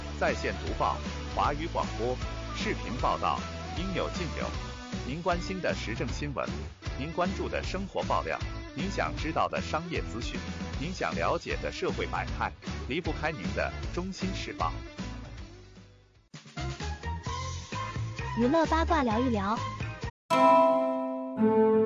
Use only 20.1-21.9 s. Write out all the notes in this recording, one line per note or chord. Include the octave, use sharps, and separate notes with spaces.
C4 E4
A3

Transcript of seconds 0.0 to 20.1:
在线读报、华语广播、视频报道，应有尽有。您关心的时政新闻，您关注的生活爆料，您想知道的商业资讯，您想了解的社会百态，离不开您的《中心时报》。娱乐八卦聊一聊，